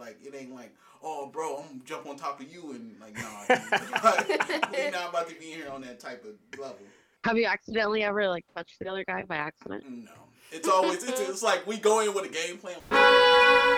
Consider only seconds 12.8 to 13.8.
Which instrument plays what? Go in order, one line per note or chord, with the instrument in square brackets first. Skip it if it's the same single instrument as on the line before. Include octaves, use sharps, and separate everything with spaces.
[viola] C#4 B4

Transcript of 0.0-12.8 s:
Like it ain't like, oh, bro, I'm gonna jump on top of you and like, nah, dude. like, we not about to be here on that type of level. Have you accidentally ever like touched the other guy by accident? No, it's always it's, it's like we go in with a game plan.